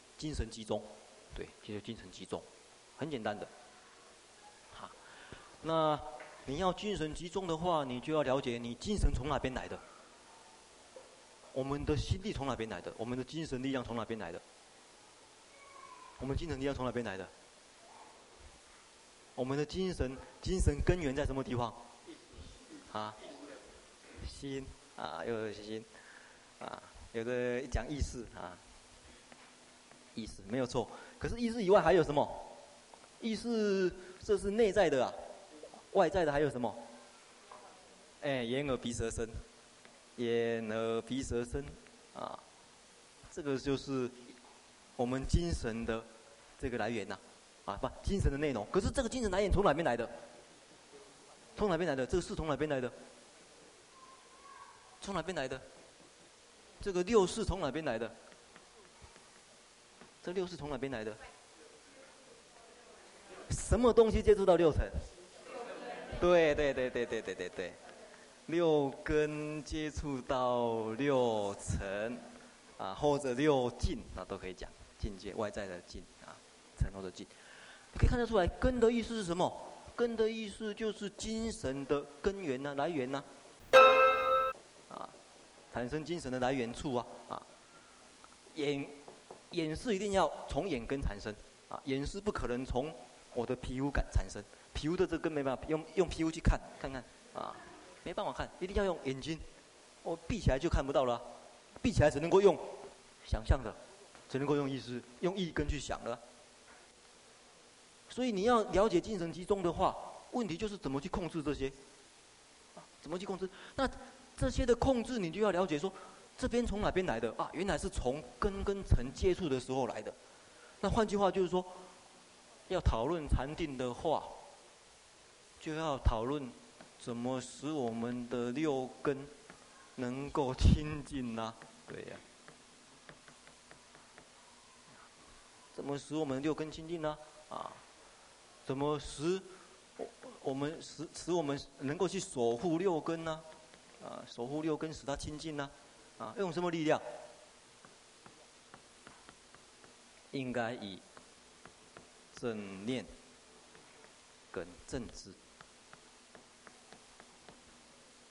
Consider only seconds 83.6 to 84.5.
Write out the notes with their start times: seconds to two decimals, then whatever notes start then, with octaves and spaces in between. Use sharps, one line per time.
83.73 C5 D#6 E6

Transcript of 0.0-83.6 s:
精神集中，对，其实精神集中，很简单的。好，那你要精神集中的话，你就要了解你精神从哪边来的。我们的心力从哪边来的？我们的精神力量从哪边来的？我们精神力量从哪边来的？我们的精神精神根源在什么地方？啊？心啊，又有心啊，有的讲意识啊，意识没有错。可是意识以外还有什么？意识这是内在的啊，外在的还有什么？哎，眼耳鼻舌身。眼耳鼻舌身，啊，这个就是我们精神的这个来源呐，啊，不，精神的内容。可是这个精神来源从哪边来的？从哪边来的？这个是从哪边来的？从哪边来的？这个六是从哪边来的？这六是从哪边来的？什么东西接触到六层？对对对对对对对对。六根接触到六尘，啊，或者六境，那都可以讲境界，外在的境啊，尘或者境，可以看得出来，根的意思是什么？根的意思就是精神的根源呐、啊，来源呐、